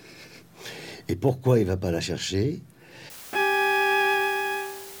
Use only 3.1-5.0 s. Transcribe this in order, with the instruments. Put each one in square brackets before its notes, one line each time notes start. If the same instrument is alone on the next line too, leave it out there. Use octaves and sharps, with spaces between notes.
[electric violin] G4 G#5